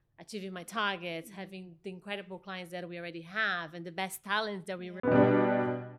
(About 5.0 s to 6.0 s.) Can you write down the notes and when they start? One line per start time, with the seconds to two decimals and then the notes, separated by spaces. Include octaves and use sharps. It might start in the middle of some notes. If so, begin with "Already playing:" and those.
5.03 B3
5.07 B2
5.11 G3
5.16 D4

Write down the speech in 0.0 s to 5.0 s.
achieving my targets, mm-hmm. having the incredible clients that we already have, and the best talents that we Yeah.